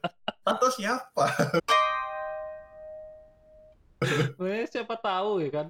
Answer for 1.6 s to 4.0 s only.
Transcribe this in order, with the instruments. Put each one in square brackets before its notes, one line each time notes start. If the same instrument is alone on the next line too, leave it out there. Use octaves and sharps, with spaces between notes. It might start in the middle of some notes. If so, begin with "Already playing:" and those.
[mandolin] D#5 G5 C6 D6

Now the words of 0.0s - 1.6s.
Atau siapa?